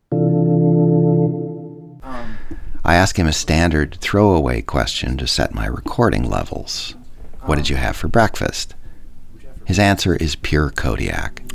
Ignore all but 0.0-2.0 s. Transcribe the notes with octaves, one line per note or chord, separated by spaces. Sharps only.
C3 E3 D4 F4 A4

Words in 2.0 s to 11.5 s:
Um, I ask him a standard throwaway question to set my recording levels. What did you um, have for breakfast? His answer is pure Kodiak.